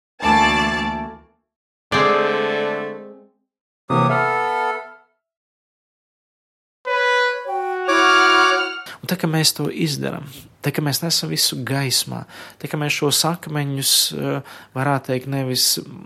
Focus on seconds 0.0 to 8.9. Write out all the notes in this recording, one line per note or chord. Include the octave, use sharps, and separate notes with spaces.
D2 E3 A3 A#3 D5 A5
D3 G#3 A3 C4 G#4 D5
C3 E3 F#3 A#3 G4 D#6
B3 A4 E5 F6
B4 C#5
F#4 G5
E4 C#5 F#5 D6 F6